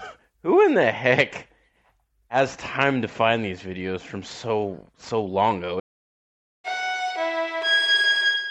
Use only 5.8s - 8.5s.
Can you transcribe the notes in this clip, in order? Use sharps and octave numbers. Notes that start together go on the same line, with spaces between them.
F#5
E4
G#6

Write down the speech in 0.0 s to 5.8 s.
who in the heck has time to find these videos from so so long ago?